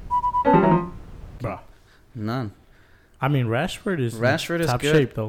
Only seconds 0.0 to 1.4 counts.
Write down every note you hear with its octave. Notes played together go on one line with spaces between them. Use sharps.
B5
B5
B5
B3 C#4 A5
F3 G3
E3 F#3 A#5
F3